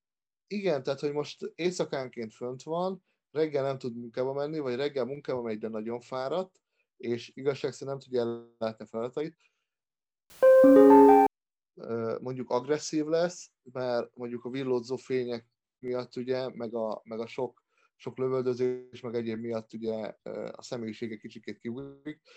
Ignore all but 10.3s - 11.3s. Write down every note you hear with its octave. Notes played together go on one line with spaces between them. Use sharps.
C5
C#4
G#4
A5
G5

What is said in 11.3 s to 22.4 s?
mondjuk agresszív lesz, mert mondjuk a villódzó fények miatt ugye, meg a, meg a sok, sok lövöldözés, meg egyéb miatt ugye a személyisége kicsikét kiúlik.